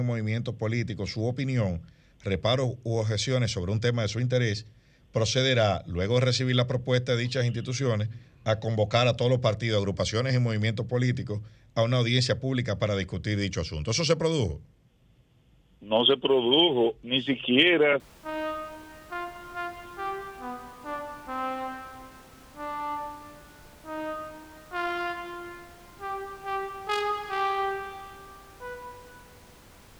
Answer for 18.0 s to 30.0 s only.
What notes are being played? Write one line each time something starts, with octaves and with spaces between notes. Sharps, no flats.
D#4
F4
F4
G4
B3
D4
C4
D4
D#4
F4
G4
G4
G#4
G4
B4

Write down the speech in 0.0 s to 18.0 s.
movimientos políticos su opinión, reparos u objeciones sobre un tema de su interés, procederá, luego de recibir la propuesta de dichas instituciones, a convocar a todos los partidos, agrupaciones y movimientos políticos a una audiencia pública para discutir dicho asunto. ¿Eso se produjo? No se produjo, ni siquiera